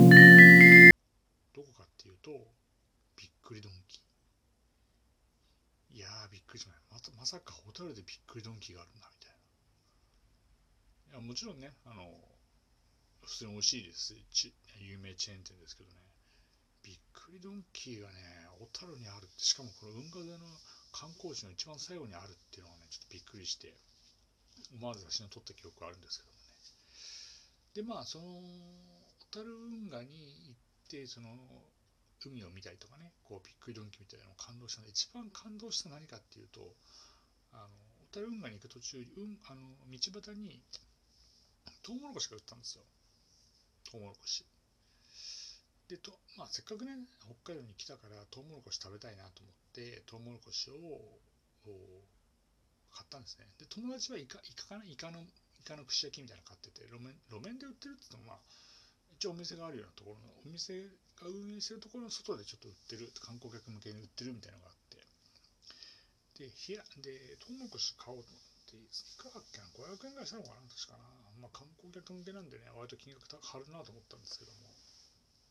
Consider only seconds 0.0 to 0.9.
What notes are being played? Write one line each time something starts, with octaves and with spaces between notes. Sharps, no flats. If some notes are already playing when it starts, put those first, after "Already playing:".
Already playing: C3 F3 A#3 C#4 F4
A6
A#6
B6
C7
C7